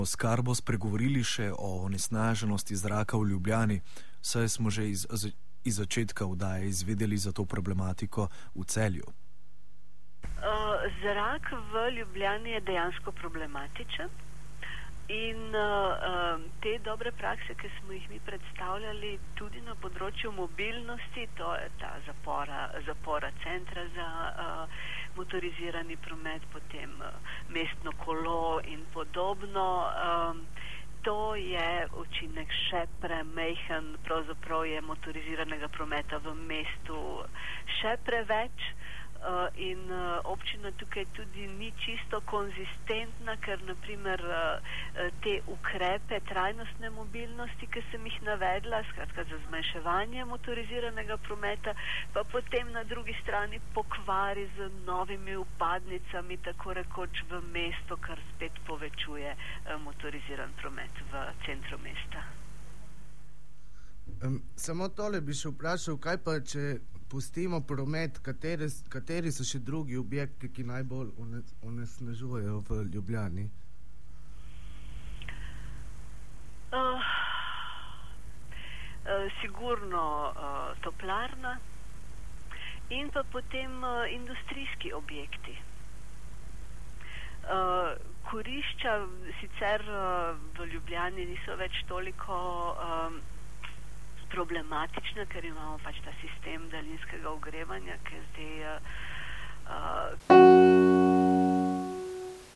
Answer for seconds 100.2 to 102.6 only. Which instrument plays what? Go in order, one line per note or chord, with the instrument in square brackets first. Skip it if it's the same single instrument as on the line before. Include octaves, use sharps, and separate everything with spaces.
[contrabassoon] F#2 [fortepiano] F#4